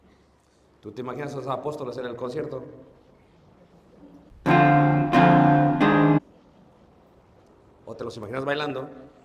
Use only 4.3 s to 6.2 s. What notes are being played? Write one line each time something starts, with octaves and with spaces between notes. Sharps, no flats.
F2 D3 F3 C4 F4
F2 D3 F3 C4 F4
D#3 G#3 D4 G#4 C5